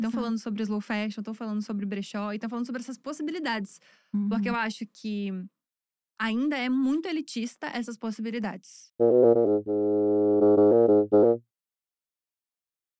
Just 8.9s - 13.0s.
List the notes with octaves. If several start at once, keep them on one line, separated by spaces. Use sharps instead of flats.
A#2
B2
A#2
A#2
G#2
G#2
G#2
G#2
A#2
G#2
G#2
A#2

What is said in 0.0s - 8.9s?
Estão falando sobre slow fashion, estão falando sobre brechó, e estão falando sobre essas possibilidades. Uhum. Porque eu acho que ainda é muito elitista essas possibilidades.